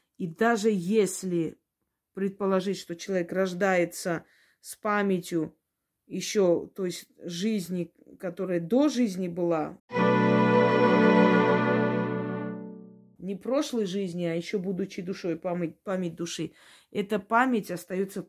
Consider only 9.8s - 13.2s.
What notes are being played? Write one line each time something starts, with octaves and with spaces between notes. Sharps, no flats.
B2 F#3 A3 D4 B4